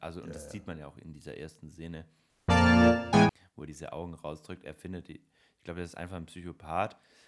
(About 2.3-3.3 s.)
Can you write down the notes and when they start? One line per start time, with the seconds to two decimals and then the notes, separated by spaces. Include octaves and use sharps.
2.48 F2 A#2 A#3 D5 A5 F6
3.13 A2 E3 G#3 B3 G5 G#5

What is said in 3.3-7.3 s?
wo er diese Augen rausdrückt. Er findet, die, ich glaube, das ist einfach ein Psychopath,